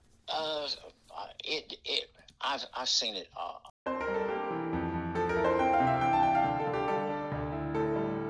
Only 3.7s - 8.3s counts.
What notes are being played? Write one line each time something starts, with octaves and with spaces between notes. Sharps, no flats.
C4 C5
A#4
G3
A4
A#3 G4
E3
F2
F2
F3 A4
A#4
E4
C5
C4 G5
F5
C3
E5
E3 G5
A5
D4 G5
F5
D3
A4
D3
G4
G3 A4
D4
D2
E4
A2 A4
G3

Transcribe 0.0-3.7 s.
uh, it it I've I've seen it uh,